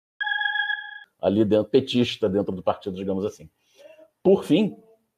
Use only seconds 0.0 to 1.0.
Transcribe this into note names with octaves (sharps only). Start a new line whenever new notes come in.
G#5 G#6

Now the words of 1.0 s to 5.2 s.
ali dentro, petista dentro do partido, digamos assim. Por fim,